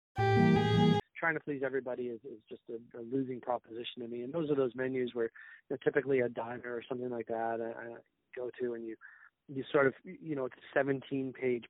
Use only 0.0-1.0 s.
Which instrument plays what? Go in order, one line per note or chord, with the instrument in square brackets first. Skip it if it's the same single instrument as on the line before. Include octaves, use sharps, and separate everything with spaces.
[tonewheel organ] A2 [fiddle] G4
[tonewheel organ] E3 G3 A#3
[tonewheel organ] A2 [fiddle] G#4
[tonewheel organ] E3 G3 A#3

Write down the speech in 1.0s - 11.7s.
trying to please everybody is is just a, a losing proposition to me. And those are those menus where you know, typically a diner or something like that I, I go to, and you you sort of you know it's a 17 page